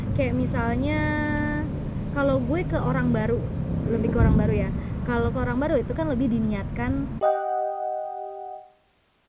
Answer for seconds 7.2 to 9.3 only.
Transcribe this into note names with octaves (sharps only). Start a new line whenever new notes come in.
G4 D#5 F#5 G5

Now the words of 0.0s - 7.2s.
kayak misalnya kalau gue ke orang baru, lebih ke orang baru ya. Kalau ke orang baru itu kan lebih diniatkan